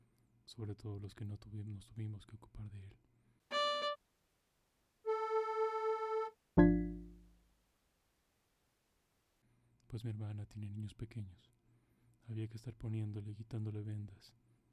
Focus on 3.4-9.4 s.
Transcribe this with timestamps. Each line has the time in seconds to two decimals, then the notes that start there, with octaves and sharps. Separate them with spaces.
3.51 D5
5.07 A4
6.57 G#1 F3 D4 F4 G#6 B6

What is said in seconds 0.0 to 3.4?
sobre todo los que no tuvimos, nos tuvimos que ocupar de él,